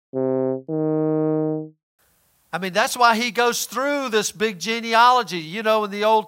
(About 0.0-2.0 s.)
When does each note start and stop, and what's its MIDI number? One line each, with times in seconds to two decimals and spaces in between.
0.15 0.55 48
0.71 1.64 51